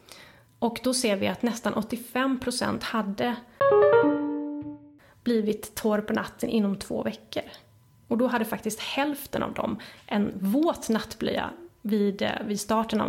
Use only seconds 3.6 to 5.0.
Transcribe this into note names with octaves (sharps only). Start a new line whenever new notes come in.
C#5
G#4
D5
A#4
D4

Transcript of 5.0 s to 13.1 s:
blivit torr på natten inom två veckor. Och då hade faktiskt hälften av dem en våt nattblöja vid, eh, vid starten av